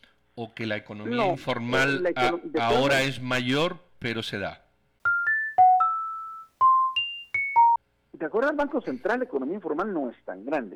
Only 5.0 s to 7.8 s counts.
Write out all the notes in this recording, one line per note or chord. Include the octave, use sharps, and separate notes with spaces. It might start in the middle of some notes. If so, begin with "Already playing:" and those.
F6
A6
F#5
E6
C6
F7
C#7
A#5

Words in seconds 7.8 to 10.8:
De acuerdo al Banco Central, la economía informal no es tan grande.